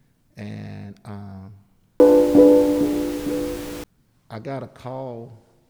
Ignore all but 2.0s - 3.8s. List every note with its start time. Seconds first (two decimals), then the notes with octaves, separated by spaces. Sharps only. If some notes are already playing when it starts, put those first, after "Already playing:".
Already playing: D4 F4 G#4 B4
2.35 D4 F4 G#4 B4
2.81 D4 F4 G#4 B4
3.26 D4 F4 G#4 B4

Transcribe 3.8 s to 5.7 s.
I got a call